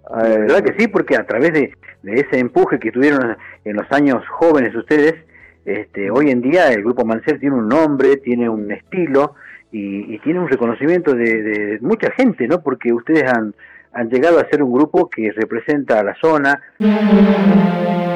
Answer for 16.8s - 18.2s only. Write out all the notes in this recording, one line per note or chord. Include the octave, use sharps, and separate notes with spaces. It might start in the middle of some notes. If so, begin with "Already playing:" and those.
Already playing: G#3 A3
G3
F3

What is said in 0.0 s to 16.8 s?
la verdad que sí, porque a través de, ese empuje que tuvieron en los años jóvenes ustedes, este, hoy en día el grupo Mansell tiene un nombre, tiene un estilo y, tiene un reconocimiento de, mucha gente, ¿no? Porque ustedes han, han llegado a ser un grupo que representa a la zona,